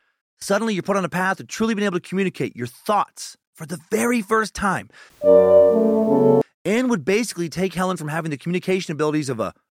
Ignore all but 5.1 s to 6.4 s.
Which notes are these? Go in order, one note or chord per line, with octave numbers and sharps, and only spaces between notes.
F#2 A#4 D5
A3
C#3 F#3 B3 A4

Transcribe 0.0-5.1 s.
Suddenly you're put on a path of truly being able to communicate your thoughts for the very first time